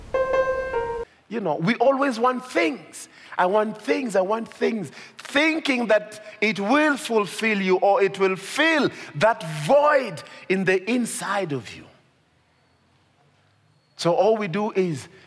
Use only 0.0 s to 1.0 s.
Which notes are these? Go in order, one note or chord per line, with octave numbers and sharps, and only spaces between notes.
C5
C5
A#4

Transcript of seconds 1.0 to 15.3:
you know, we always want things. I want things, I want things, thinking that it will fulfill you or it will fill that void in the inside of you. So all we do is